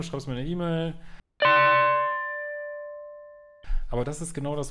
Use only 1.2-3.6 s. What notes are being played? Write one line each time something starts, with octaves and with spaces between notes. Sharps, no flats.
D5 C6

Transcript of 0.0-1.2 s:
du schreibst mir eine E-Mail,